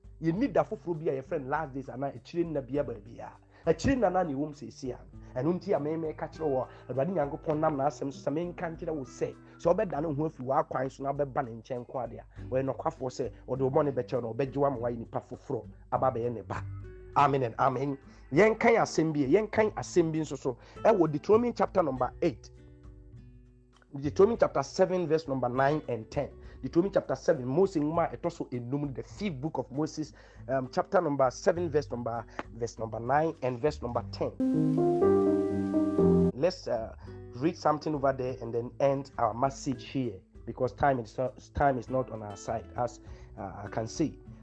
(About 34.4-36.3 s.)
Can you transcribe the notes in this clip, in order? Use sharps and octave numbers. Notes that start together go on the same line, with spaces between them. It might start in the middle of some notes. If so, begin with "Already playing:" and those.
Already playing: C4
D#3
F4
G2 G4
D#4
G2
D#4
F2 G4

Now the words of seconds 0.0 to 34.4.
You need that for be a friend. Last days and I chilling na bia bia. akyiri nana na ɛwɔ mu sɛsi a ɛno nti a mɛmɛ ka kyerɛ wɔ awurade nyankopɔn nam n'asɛm so sɛ menka nkyerɛ wo sɛ sɛ ɔbɛda ne ho afiri w'akwan so na ɔbɛba ne nkyɛn ko adeɛ a wɔyɛ nɔkwafoɔ sɛ ɔde ɔbɔ ne bɛkyɛw na ɔbɛgye wa ma wayɛ nipa foforɔ aba bɛyɛ ne ba. Amen and amen. Yɛnkan asɛm bi yɛnkan asɛm bi nso so. Ɛwɔ deuteronomy chapter number eight Deuteronomy chapter 7, verse number 9 and 10. Deuteronomy chapter 7, Moses it also enumerated the fifth book of Moses, um, chapter number 7, verse number verse number 9 and verse number 10.